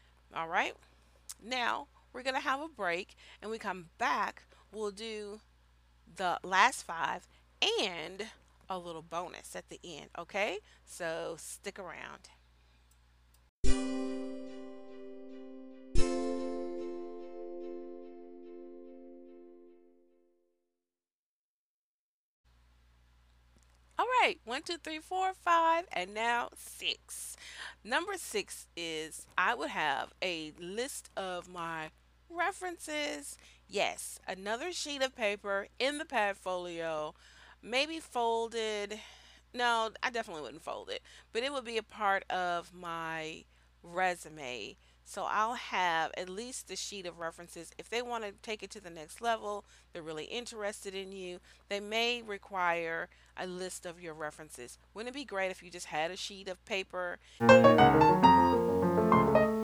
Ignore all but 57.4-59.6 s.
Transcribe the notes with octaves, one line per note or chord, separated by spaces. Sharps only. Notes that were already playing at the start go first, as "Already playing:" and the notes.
Already playing: A#2
A#3 C5
D#4 C#5
C#2 F#5
D#3
A5
F#3
F2 A#5
F3
A#3
F#2
F3
A3
C#2 C6
A3
D#5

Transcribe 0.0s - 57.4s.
All right. Now we're going to have a break and we come back, we'll do the last five and a little bonus at the end. Okay. So stick around. Right, one, two, three, four, five, and now six. Number six is I would have a list of my references. Yes, another sheet of paper in the pad folio, maybe folded. No, I definitely wouldn't fold it, but it would be a part of my resume. So I'll have at least a sheet of references. If they want to take it to the next level, they're really interested in you, they may require a list of your references. Wouldn't it be great if you just had a sheet of paper